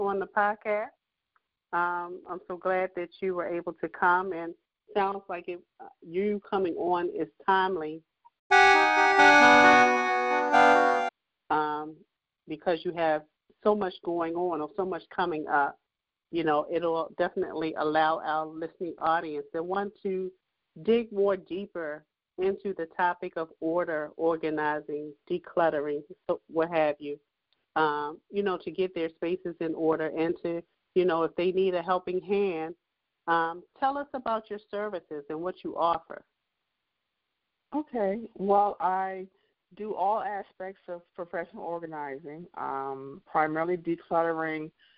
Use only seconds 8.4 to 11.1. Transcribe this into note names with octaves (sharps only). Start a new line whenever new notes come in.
G4 F#5 G#5
D#4
G4
D4 F#5 G#5
B3
F#4
F#4
B3
D4
B3 F5 G5
F#4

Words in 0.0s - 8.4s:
on the podcast. Um, I'm so glad that you were able to come, and sounds like it, uh, you coming on is timely